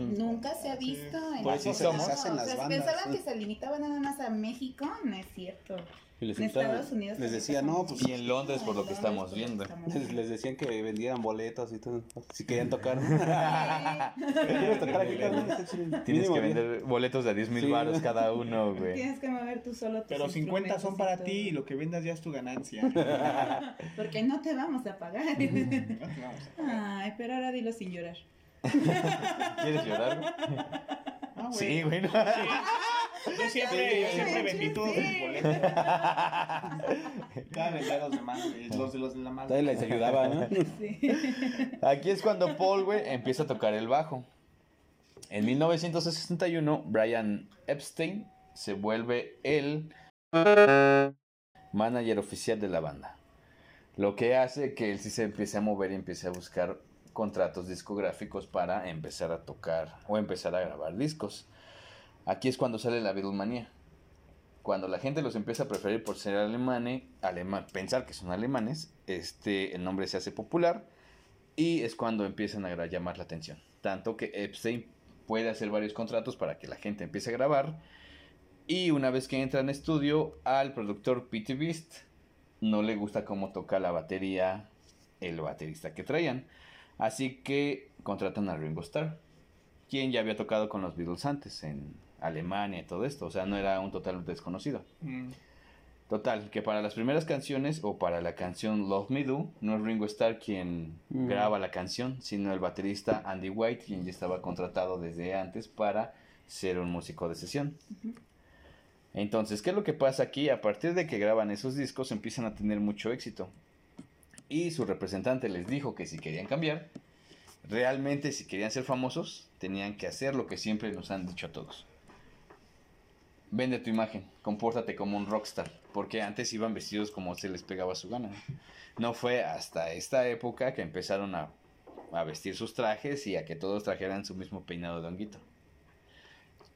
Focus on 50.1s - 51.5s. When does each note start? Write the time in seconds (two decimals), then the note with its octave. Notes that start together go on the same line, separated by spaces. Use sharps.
50.34 E3
50.45 G#3
50.56 G#3
50.67 C#3